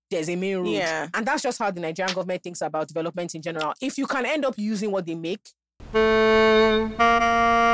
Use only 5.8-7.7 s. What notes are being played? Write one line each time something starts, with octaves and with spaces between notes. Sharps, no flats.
A3
A#3
A#3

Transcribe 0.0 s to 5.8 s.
there's a main road. Yeah. And that's just how the Nigerian government thinks about development in general. If you can end up using what they make,